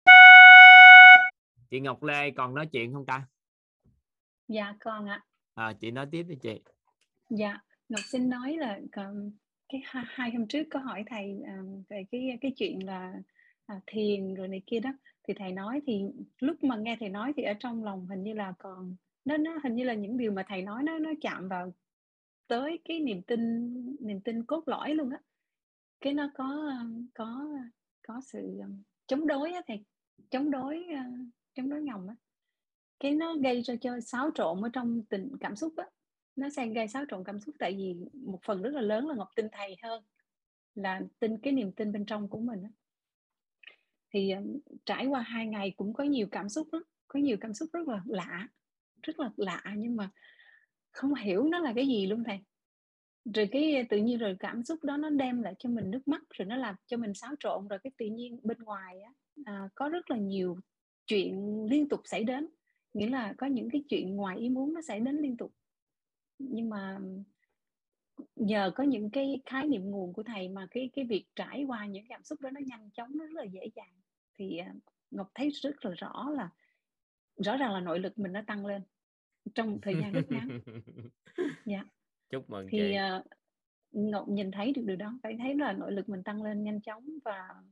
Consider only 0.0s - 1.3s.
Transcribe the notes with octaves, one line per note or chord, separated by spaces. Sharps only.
F#5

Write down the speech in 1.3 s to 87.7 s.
Chị Ngọc Lê còn nói chuyện không ta? Dạ con ạ. À, chị nói tiếp đi chị. Dạ Ngọc xin nói là cái hai hôm trước có hỏi thầy uh, về cái cái chuyện là uh, thiền rồi này kia đó. Thì thầy nói thì lúc mà nghe thầy nói thì ở trong lòng hình như là còn nó nó hình như là những điều mà thầy nói nó nó chạm vào tới cái niềm tin niềm tin cốt lõi luôn á. Cái nó có có có sự um, chống đối á thầy, chống đối ờ, chống đối ngầm á. Cái nó gây cho cho xáo trộn ở trong tình, cảm xúc á. Nó sẽ gây xáo trộn cảm xúc tại vì một phần rất là lớn là ngọc tin thầy hơn, là tin cái niềm tin bên trong của mình á. Thì um, trải qua hai ngày cũng có nhiều cảm xúc lắm, có nhiều cảm xúc rất là lạ rất là lạ nhưng mà không hiểu nó là cái gì luôn thầy. Rồi cái tự nhiên rồi cảm xúc đó nó đem lại cho mình nước mắt rồi nó làm cho mình xáo trộn rồi cái tự nhiên bên ngoài á à, có rất là nhiều chuyện liên tục xảy đến. Nghĩa là có những cái chuyện ngoài ý muốn nó xảy đến liên tục. Nhưng mà nhờ có những cái khái niệm nguồn của thầy mà cái cái việc trải qua những cảm xúc đó nó nhanh chóng nó rất là dễ dàng. Thì à, ngọc thấy rất là rõ là rõ ràng là nội lực mình nó tăng lên trong thời gian rất ngắn. Dạ. Chúc mừng thì chị. Uh, ngọc nhìn thấy được điều đó phải thấy là nội lực mình tăng lên nhanh chóng và